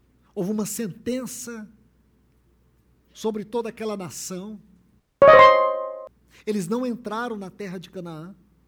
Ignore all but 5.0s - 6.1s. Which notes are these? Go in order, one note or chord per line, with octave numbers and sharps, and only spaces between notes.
C#5
D#5
C5
C6